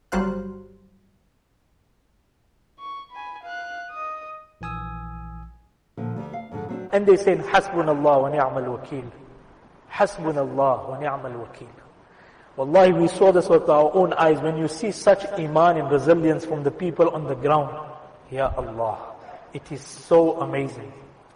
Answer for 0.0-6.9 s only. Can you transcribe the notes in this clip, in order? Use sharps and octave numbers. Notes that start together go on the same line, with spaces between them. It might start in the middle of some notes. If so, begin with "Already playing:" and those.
G1 F#3 G3 C5 F5 F#6
C#6
G#5 B5
F5 F#6
D#5 D#6
A#1 E3 G#5 D#6 E6
A#2 D3 F3
D2 G4
F5
F2 G#2 D3
F#3 C4 D4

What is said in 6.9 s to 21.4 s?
And they say, Hasbunallah wa ni'mal wakil. Hasbunallah wa ni'mal wakil. Wallahi, we saw this with our own eyes. When you see such iman and resilience from the people on the ground, Ya Allah, it is so amazing.